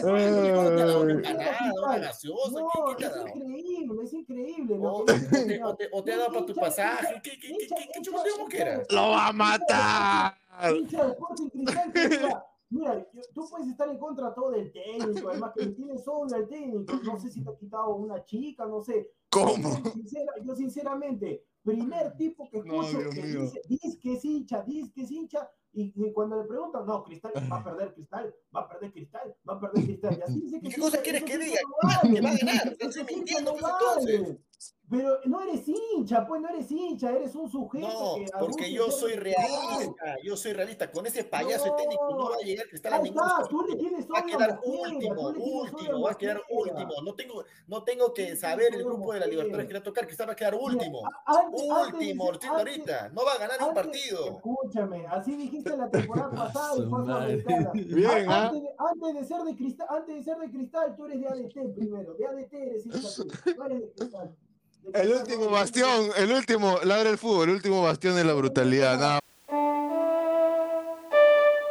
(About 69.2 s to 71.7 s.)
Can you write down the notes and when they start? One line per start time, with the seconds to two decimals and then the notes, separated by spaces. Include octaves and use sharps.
69.50 D4
69.90 E4
71.12 D5